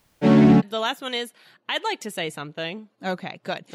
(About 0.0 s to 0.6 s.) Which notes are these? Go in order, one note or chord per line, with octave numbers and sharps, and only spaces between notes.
D3 F#3 A3 C#4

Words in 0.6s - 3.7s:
The last one is I'd like to say something. Okay, good.